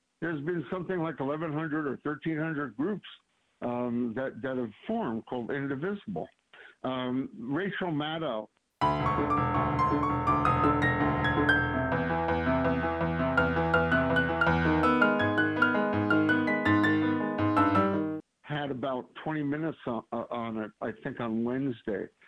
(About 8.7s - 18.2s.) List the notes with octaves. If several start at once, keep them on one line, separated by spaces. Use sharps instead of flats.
D2 B5
E1
C#6
D3
D6
E1
D2 C#6
E1
C6
D3
C#6
E1
D2 D6
E1 D#6
D3 E6
E1 A#6
D2
E1
G#6
D3
G6
E1
C3
E2
E3
E2
C3
E2
E3
E2
C3
E2 F6
E3
E2 F6
C3 F#6
E2
F#6
E3
F6
E2
D#3
B3 E6
G#3 F6
G#2 G#6
D#3 F#6
B3
F6
G#3
G#2
D#3 F6
B3 F#6
G#3 B6
G#2 A6
D#3 A6
B3
G#3
G#2
G2 E6
G3 E6
D#3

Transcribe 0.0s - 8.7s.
there's been something like 1,100 or 1,300 groups um, that that have formed called Indivisible. Um, Rachel Maddow